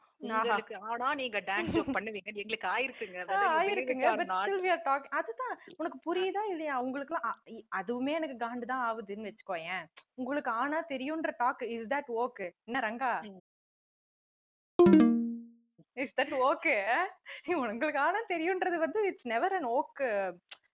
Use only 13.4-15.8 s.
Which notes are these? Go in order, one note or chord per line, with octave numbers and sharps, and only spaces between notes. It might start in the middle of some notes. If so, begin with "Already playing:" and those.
F4
G3
D#4
A#3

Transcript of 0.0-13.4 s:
உங்களுக்கு ஆனா நீங்க டான்ஸ் பண்ணுவீங்க. எங்களுக்கு ஆயிருக்குங்க. ஆயிருக்குங்க. அதுதான் உனக்கு புரியுதா இல்லையா? இ- அதுவுமே எனக்கு காண்டு தான் ஆகுதுன்னு வச்சுக்கோயேன். உங்களுக்கு ஆனா தெரியும்ன்ற டாக் இஸ் தட் ஓகே என்ன ரங்கா.